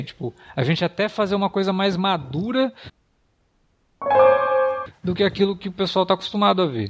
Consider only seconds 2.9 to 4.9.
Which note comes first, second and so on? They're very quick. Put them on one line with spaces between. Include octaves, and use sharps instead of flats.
C#6 C#5 G#5 C5 D6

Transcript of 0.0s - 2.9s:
Tipo, a gente até fazer uma coisa mais madura